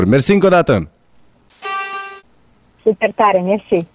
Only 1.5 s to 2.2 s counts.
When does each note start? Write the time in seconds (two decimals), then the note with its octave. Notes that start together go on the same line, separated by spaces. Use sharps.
1.62 G4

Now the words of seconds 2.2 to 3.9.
Super tare, mersi.